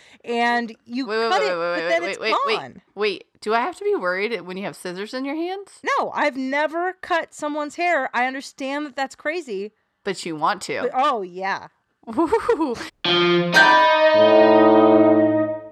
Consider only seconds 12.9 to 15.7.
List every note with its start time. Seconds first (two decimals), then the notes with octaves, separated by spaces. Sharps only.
13.05 F3
13.54 D#4 D5 B5 G6
14.16 A2